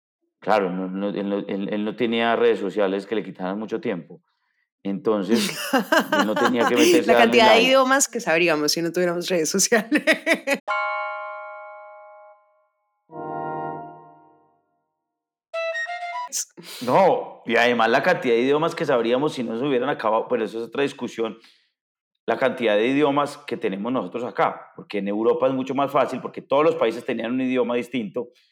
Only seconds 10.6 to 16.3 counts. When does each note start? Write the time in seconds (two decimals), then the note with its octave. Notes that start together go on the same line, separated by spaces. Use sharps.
10.68 D#5 G#5 C6 C#6 F6 C#7
13.12 G1 D#3 F4 F5 A#5
15.53 E5
15.73 A#6
15.87 F5
16.01 F5
16.13 B5